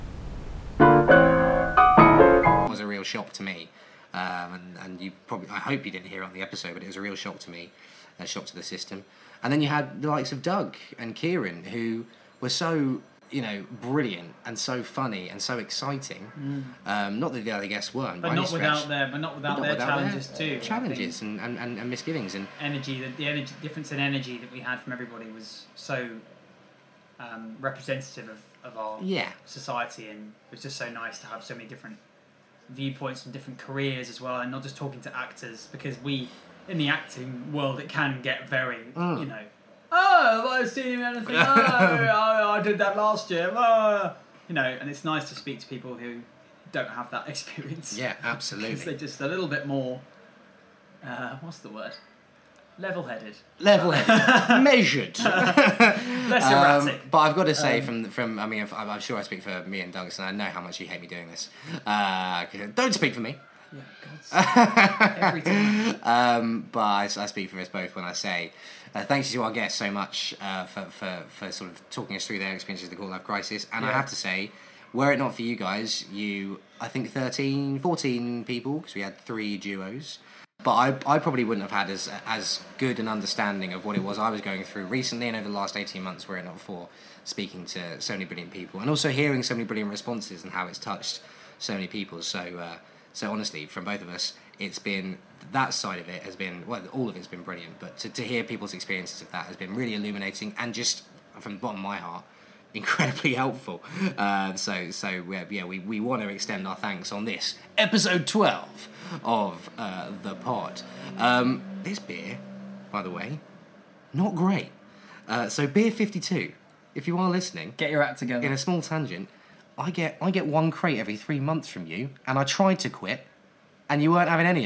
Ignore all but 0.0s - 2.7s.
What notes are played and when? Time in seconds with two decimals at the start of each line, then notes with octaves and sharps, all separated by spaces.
0.80 D3 A#3 F4 B5 F#6
1.08 A1 C4 C#5 F#6
1.77 F#5 D6 D#6 F#6
1.97 D#1 B1 E4 D#6 C#7
2.18 C#4 F4 A4 C5
2.43 F#1 G#5 B5 C7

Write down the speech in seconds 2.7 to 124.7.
was a real shock to me. Um, and, and you probably I hope you didn't hear it on the episode, but it was a real shock to me, a shock to the system. And then you had the likes of Doug and Kieran who were so you know brilliant and so funny and so exciting. Um, not that the other guests weren't, But not stretch, without their, but not without but their without challenges their too. Challenges and, and, and, and misgivings and energy, the, the energy difference in energy that we had from everybody was so um, representative of, of our Yeah. society, and it was just so nice to have so many different viewpoints and different careers as well, and not just talking to actors because we in the acting world it can get very Mm. you know. Oh, have I seen anything? Oh, I, I did that last year. Oh. You know, and it's nice to speak to people who don't have that experience. yeah, because absolutely. they're just a little bit more. Uh, what's the word? Level-headed, Level-headed, measured. less Um, erratic. but I've got to say, from from I mean, I'm, I'm sure I speak for me and Duncan. I know how much you hate me doing this. Uh, don't speak for me. yeah, God's every time. Um, but I, I speak for us both when I say uh, thanks to our guests so much uh, for, for, for sort of talking us through their experiences of the quarter life crisis. And I have to say, were it not for you guys, you, I think 13, 14 people, because we had three duos. But I, I probably wouldn't have had as as good an understanding of what it was I was going through recently and over the last 18 months, were it not for speaking to so many brilliant people and also hearing so many brilliant responses and how it's touched so many people. So, uh, so honestly, from both of us, it's been that side of it has been well, all of it's been brilliant. But to, to hear people's experiences of that has been really illuminating and just from the bottom of my heart, incredibly helpful. Uh, so, so we yeah, we, we want to extend our thanks on this episode twelve of uh, the pod. Um, this beer by the way, not great. Uh, so beer fifty two, if you are listening, Get your act together. in a small tangent, I get I get one crate every three months from you, and I tried to quit, and you weren't having any